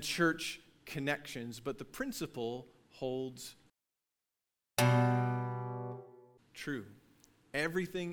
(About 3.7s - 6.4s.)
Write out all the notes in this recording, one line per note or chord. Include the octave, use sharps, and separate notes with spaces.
B2 G3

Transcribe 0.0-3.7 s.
church connections, but the principle holds